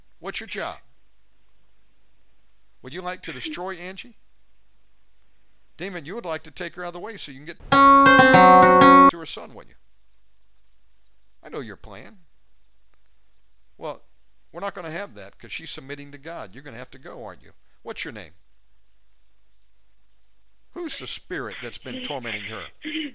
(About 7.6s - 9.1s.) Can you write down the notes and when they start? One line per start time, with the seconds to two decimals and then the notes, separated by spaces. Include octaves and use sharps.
7.72 C#4
8.06 C5
8.18 C4
8.33 F#3
8.62 F#4
8.81 C#4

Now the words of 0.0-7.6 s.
What's your job? Would you like to destroy Angie? Demon, you would like to take her out of the way so you can get